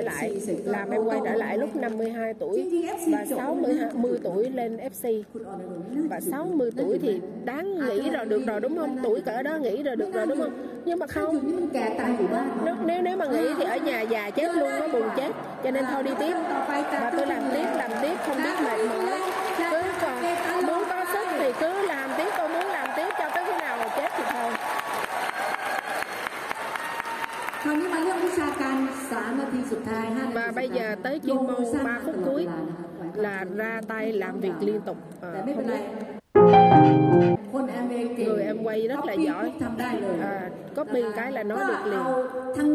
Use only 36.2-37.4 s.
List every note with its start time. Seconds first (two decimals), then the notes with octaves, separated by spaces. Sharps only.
36.35 A#2 F3 G#4
36.53 G5
36.71 C3 D#3 G5
37.08 A#2 F3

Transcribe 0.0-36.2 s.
lại làm em quay trở lại lúc 52 tuổi và 60 10 tuổi lên FC và 60 tuổi thì đáng nghĩ rồi được rồi đúng không? Tuổi cỡ đó nghĩ rồi được rồi đúng không nhưng mà không nếu nếu nếu mà nghĩ thì ở nhà già chết luôn nó buồn chết cho nên thôi đi tiếp và tôi làm tiếp làm tiếp không biết mệt mỏi cứ còn muốn có sức thì cứ làm tiếp tôi muốn làm tiếp cho tới khi nào mà chết thì thôi คราวนี้มาเรื่องวิชาการ 3นาทีสุดท้าย5นาที và bây giờ tới chuyên môn 3 phút cuối là ra tay làm việc liên tục à, แต่